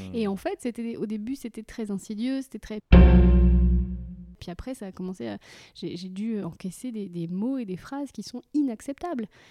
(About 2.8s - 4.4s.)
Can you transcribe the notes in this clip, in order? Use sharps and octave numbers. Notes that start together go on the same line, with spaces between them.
B1 F3 F#3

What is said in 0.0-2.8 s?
Et en fait, c'était au début, c'était très insidieux, c'était très.